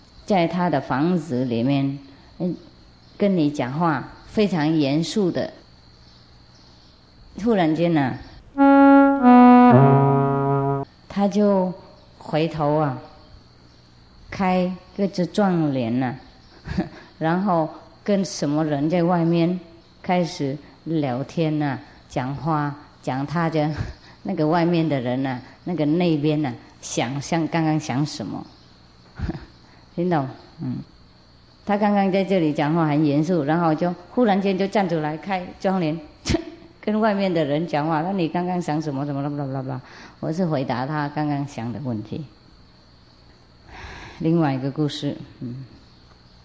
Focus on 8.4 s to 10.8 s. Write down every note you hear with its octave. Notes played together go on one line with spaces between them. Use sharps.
C#4
B3
B2
C#3